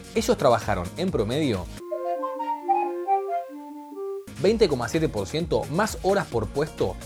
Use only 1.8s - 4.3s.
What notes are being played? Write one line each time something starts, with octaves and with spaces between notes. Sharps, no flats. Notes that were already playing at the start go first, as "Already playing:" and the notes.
Already playing: F4
D#5
C5
F5
D4 C6
D4 A#5
F4
G5
G#5
C5
G4 G5
C5 F5
D4
D4
G4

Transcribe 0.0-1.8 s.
Ellos trabajaron en promedio